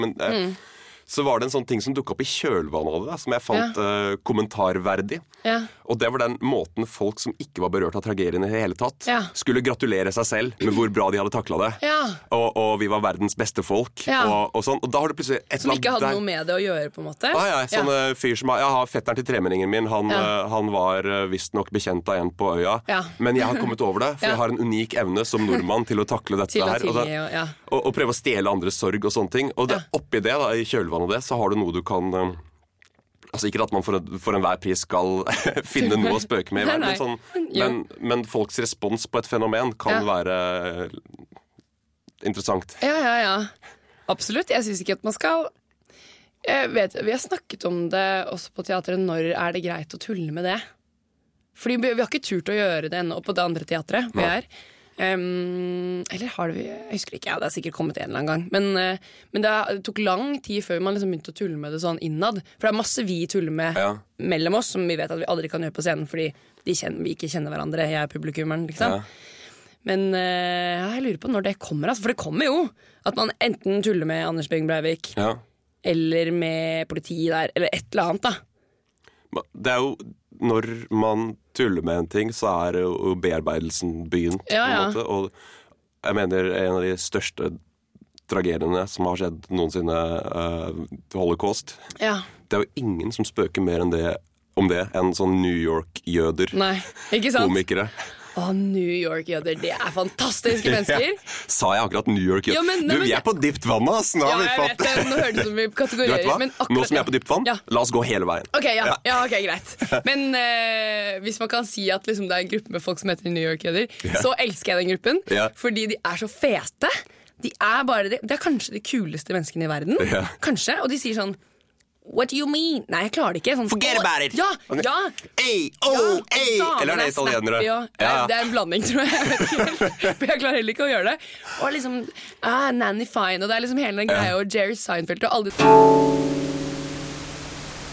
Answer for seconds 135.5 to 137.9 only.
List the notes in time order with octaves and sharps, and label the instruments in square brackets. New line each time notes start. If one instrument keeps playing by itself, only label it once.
[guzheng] D3 F#3 A3 C#4 D#4 G4